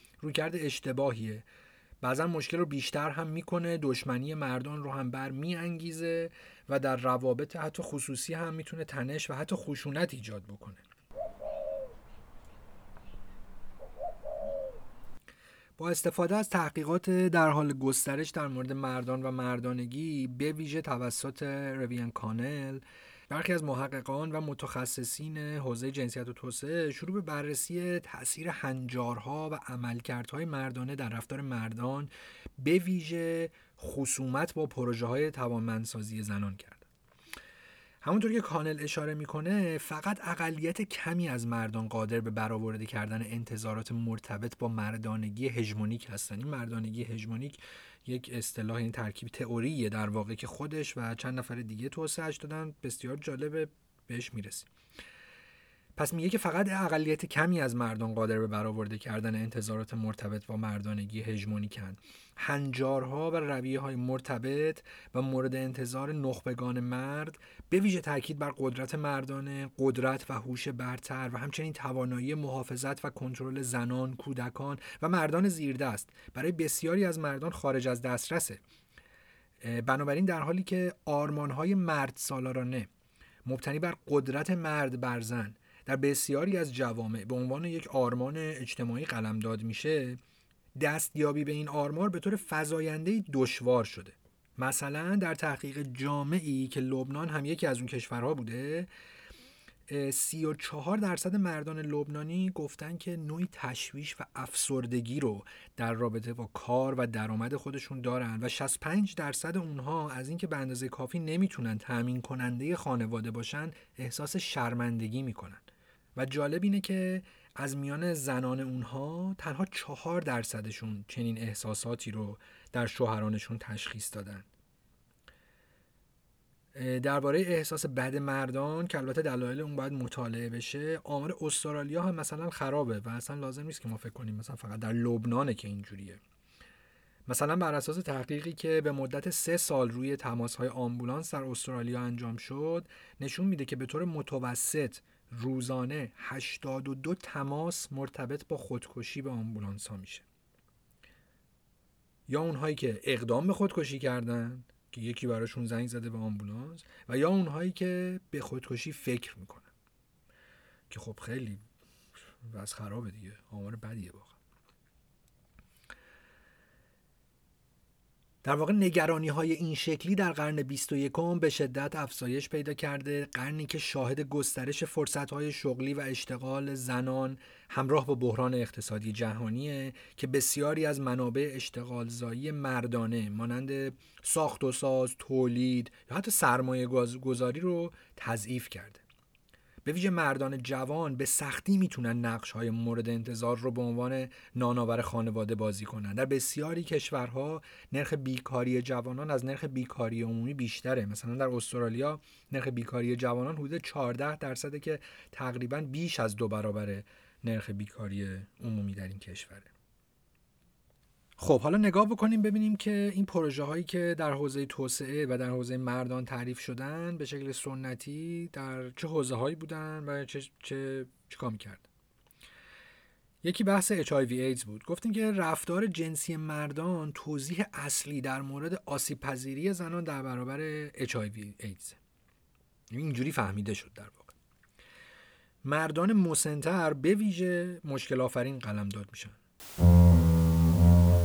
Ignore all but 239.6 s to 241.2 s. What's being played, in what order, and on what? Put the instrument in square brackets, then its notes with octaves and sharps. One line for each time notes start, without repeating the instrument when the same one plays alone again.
[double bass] F2
E2
F2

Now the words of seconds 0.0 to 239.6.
رویکرد اشتباهیه. بعضا مشکل رو بیشتر هم می‌کنه دشمنی مردان رو هم بر میانگیزه و در روابط حتی خصوصی هم می‌تونه تنش و حتی خشونت ایجاد بکنه. با استفاده از تحقیقات در حال گسترش در مورد مردان و مردانگی به ویژه توسط رویان کانل برخی از محققان و متخصصین حوزه جنسیت و توسعه شروع به بررسی تاثیر هنجارها و عملکردهای مردانه در رفتار مردان به ویژه خصومت با پروژه های توانمندسازی زنان کرد. همونطور که کانل اشاره می‌کنه فقط اقلیت کمی از مردان قادر به برآورده کردن انتظارات مرتبط با مردانگی هژمونیک هستن. این مردانگی هژمونیک یک اصطلاح این ترکیب تئوریه در واقع که خودش و چند نفر دیگه توسعهش دادن. بسیار جالبه بهش می‌رسیم. پس میگه که فقط اقلیت کمی از مردان قادر به برآورده کردن انتظارات مرتبط با مردانگی هژمونی کن هنجارها و رویه های مرتبط و مورد انتظار نخبگان مرد به ویژه تاکید بر قدرت مردانه قدرت و هوش برتر و همچنین توانایی محافظت و کنترل زنان کودکان و مردان زیردست برای بسیاری از مردان خارج از دسترسه. بنابراین در حالی که آرمانهای مرد سالارانه مبتنی بر قدرت مرد بر زن در بسیاری از جوامع به عنوان یک آرمان اجتماعی قلمداد میشه دستیابی به این آرمان به طور فزاینده دشوار شده. مثلا در تحقیق جامعی که لبنان هم یکی از اون کشورها بوده 34 درصد مردان لبنانی گفتن که نوعی تشویش و افسردگی رو در رابطه با کار و درآمد خودشون دارن و 65 درصد اونها از اینکه به اندازه کافی نمی‌تونن تامین کننده خانواده باشن احساس شرمندگی می‌کنن. و جالب اینه که از میان زنان اونها تنها چهار درصدشون چنین احساساتی رو در شوهرانشون تشخیص دادن. درباره احساس بد مردان که البته دلایل اون باید مطالعه بشه آمار استرالیا هم مثلا خرابه و اصلا لازم نیست که ما فکر کنیم مثلا فقط در لبنانه که اینجوریه. مثلا بر اساس تحقیقی که به مدت سه سال روی تماس های آمبولانس در استرالیا انجام شد نشون میده که به طور متوسط روزانه 82 تماس مرتبط با خودکشی به آمبولانس ها میشه. یا اونهایی که اقدام به خودکشی کردن که یکی براشون زنگ زده به آمبولانس و یا اونهایی که به خودکشی فکر می‌کنن. که خب خیلی وضع خرابه دیگه. آمار بدیه واقعا در واقع نگرانی های این شکلی در قرن 21 به شدت افزایش پیدا کرده قرنی که شاهد گسترش فرصت های شغلی و اشتغال زنان همراه با بحران اقتصادی جهانیه که بسیاری از منابع اشتغال زایی مردانه مانند ساخت و ساز، تولید یا حتی سرمایه گذاری رو تضعیف کرده. به ویژه مردان جوان به سختی می‌تونن نقش های مورد انتظار رو به عنوان نانآور خانواده بازی کنن. در بسیاری کشورها نرخ بیکاری جوانان از نرخ بیکاری عمومی بیشتره. مثلا در استرالیا نرخ بیکاری جوانان حدود 14 درصده که تقریبا بیش از دو برابر نرخ بیکاری عمومی در این کشوره خب حالا نگاه بکنیم ببینیم که این پروژه هایی که در حوزه توسعه و در حوزه مردان تعریف شدن به شکل سنتی در چه حوزه هایی بودن و چه چه چیکار می‌کرد؟ یکی بحث HIV AIDS بود. گفتیم که رفتار جنسی مردان توضیح اصلی در مورد آسیب پذیری زنان در برابر HIV AIDS. یعنی اینجوری فهمیده شد در واقع. مردان مسنتر به ویژه مشکل آفرین قلم داد میشن.